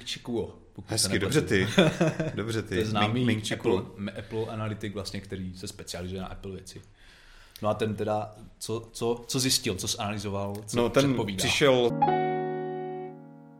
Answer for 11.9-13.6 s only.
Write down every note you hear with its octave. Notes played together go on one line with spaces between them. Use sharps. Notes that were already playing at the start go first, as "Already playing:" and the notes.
Already playing: D#3 A#3 C#4
G#5
F#4 F#5